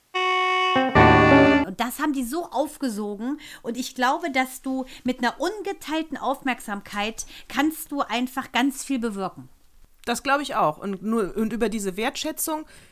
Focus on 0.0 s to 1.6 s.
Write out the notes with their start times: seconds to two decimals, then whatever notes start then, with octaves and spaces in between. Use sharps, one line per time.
0.15 F#4
0.76 C4
0.95 D#2 A2 D4 F#4 G4 D#5
1.31 C#4